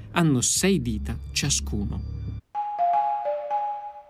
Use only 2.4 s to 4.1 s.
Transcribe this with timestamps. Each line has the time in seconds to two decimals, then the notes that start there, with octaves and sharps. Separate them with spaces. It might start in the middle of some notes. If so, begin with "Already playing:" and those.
2.55 G#5
2.79 F5
2.93 G#5
3.25 D5
3.51 G#5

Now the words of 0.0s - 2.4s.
hanno sei dita ciascuno.